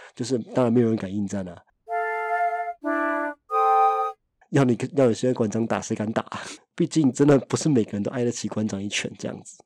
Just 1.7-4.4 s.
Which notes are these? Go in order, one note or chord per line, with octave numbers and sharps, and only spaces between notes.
A4 F5
D4 E4
A4 C5 G5 D#6